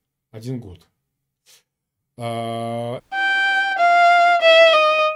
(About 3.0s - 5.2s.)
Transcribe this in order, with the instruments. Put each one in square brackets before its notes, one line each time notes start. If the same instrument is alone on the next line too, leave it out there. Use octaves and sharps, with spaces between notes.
[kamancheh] G5
F5
E5
D#5